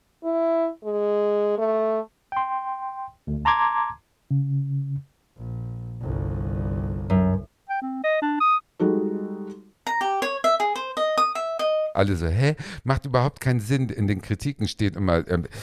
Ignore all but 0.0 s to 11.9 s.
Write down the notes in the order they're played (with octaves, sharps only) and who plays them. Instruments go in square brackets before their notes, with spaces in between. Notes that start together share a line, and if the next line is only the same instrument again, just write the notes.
[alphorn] E4
G#3
A3
[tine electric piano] G5 C6
D2
A5 A#5 C6 D6 G#6
[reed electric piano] C#3
[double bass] A#1
G1 C2
[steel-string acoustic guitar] F#2
[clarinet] G5
C4
D#5
D4
D#6
[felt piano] G3 G#3 D#4 F#4 A4
[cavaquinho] A#5
G4
C#5
E5
G#4
C5
D#5
D#6
E5
D#5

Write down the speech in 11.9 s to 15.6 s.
Alle so, hä? Macht überhaupt keinen Sinn. In den Kritiken steht immer, ähm,